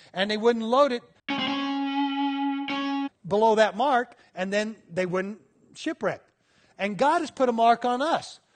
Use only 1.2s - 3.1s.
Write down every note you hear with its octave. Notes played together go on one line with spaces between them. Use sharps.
C#4
C4
C#4
C#4